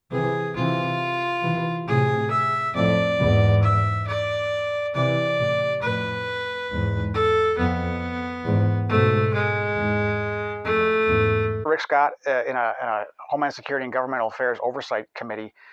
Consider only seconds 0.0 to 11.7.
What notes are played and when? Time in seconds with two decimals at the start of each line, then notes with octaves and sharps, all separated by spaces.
0.11 C3 E3 G#4
0.56 C3 E3 F4
1.43 C3 E3
1.88 A2 C3 G#4
2.31 E5
2.75 F2 A2 D5
3.19 E2 G#2
3.63 E5
4.07 D5
4.94 C3 E3 D5
5.38 A2 C3
5.82 F2 A2 B4
6.70 E2 G#2
7.14 A4
7.58 F2 B3
8.45 E2 G#2
8.89 G#2 B2 A3
9.33 G#3
9.77 E2 G#2
10.65 F2 A3
11.08 E2 G#2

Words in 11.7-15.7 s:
Rick Scott, uh, in, a, in, a, Homeland Security and Governmental Affairs Oversight Committee